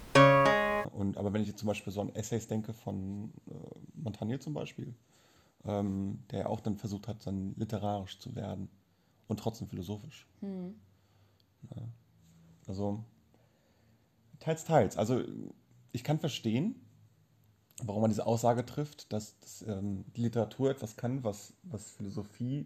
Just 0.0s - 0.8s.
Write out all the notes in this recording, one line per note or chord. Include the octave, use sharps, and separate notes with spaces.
C#3 C#5
G#3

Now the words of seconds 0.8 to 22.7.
Und, aber wenn ich jetzt zum Beispiel so an Essays denke von äh, Montaigne zum Beispiel, ähm, der auch dann versucht hat, dann literarisch zu werden und trotzdem philosophisch. Mhm. Also teils, teils. Also ich kann verstehen, warum man diese Aussage trifft, dass, dass ähm, die Literatur etwas kann, was, was Philosophie